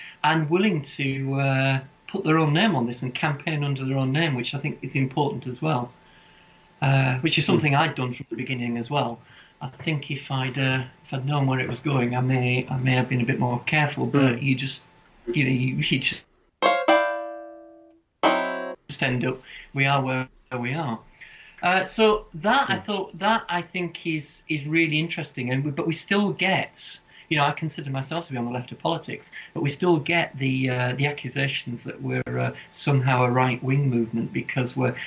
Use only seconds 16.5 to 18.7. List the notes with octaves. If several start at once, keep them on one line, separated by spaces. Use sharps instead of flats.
C5 C#5 F5
E4 D5 F5 G5
F#3 C4 D#4 E4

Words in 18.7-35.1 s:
end up we are where we are. Uh, so that I hmm. thought that I think is is really interesting, and we, but we still get, you know, I consider myself to be on the left of politics, but we still get the uh, the accusations that we're uh, somehow a right wing movement because we're